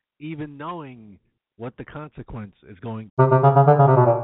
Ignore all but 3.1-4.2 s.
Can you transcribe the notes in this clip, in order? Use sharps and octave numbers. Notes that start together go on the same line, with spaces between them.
C3
C3
C#3
C#3
D3
C#3
C3
B2
A#2